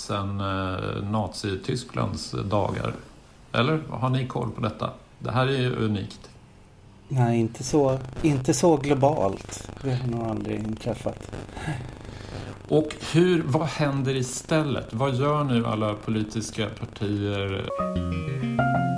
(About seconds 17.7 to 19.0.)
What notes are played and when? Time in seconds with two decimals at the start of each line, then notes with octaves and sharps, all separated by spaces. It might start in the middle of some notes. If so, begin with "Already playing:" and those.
Already playing: C#5 C#6
17.79 F#3 D#5 D#6
17.95 F2
18.11 D#3
18.27 C3
18.42 A#3
18.58 C3 F5 F6
18.75 F3 F5 F6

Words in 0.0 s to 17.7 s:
sedan eh, Nazitysklands dagar? Eller har ni koll på detta? Det här är ju unikt. Nej, inte så, inte så globalt. Det har nog aldrig inträffat. Och hur, vad händer istället? Vad gör nu alla politiska partier,